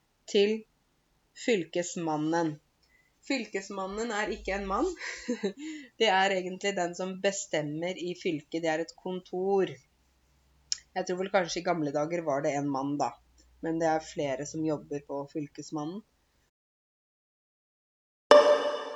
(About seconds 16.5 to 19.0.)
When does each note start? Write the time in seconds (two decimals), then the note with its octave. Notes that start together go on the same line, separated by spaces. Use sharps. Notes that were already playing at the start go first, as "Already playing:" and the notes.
18.31 D5